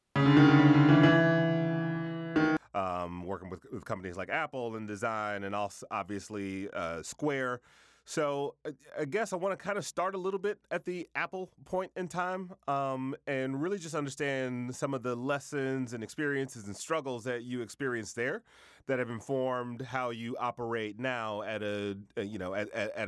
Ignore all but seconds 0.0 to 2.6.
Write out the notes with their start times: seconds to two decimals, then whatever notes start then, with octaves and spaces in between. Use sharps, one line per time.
0.16 C#3
0.26 D3
0.37 D#3
0.48 D3
0.59 C#3
0.74 D3
0.89 E3
1.03 E3
2.36 D#3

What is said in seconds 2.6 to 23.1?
um, working with, with companies like Apple and design, and also obviously uh, Square. So I guess I want to kind of start a little bit at the Apple point in time, um, and really just understand some of the lessons and experiences and struggles that you experienced there, that have informed how you operate now at a, a you know at, at, at